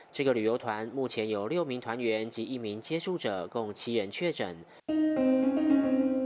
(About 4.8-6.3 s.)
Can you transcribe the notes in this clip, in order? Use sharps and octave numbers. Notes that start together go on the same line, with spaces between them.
D#4
C4
C#4
D#4
C#4
C4